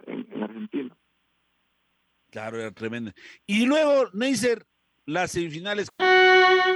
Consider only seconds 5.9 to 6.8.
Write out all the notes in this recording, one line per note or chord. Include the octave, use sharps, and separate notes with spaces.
F#4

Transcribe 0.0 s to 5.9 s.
en, en, Argentina. Claro, era tremendo. Y luego, Neisser, las semifinales